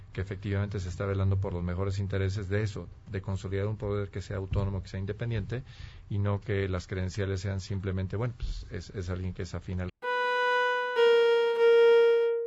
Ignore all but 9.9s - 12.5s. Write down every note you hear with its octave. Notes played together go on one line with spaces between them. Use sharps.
B4
A#4
A#4